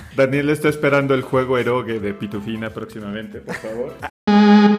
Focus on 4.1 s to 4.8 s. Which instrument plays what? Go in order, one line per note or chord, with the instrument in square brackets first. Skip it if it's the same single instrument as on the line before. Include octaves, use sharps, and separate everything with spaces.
[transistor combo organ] G#3